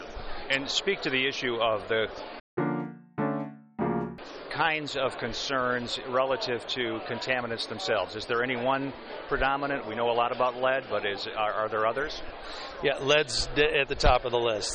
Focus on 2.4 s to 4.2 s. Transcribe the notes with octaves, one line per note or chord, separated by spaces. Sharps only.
D3 F3 A#3 C#4
D3 A3 C#4
D2 C#3 F3 A#3